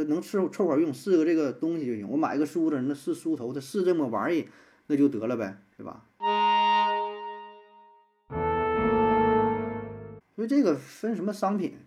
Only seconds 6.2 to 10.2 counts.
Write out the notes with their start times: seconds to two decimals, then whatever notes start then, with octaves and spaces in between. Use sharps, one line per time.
6.22 G#3 A#5
8.33 E2 A4
8.75 G#1 A3 A#3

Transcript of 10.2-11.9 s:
所以这个分什么商品？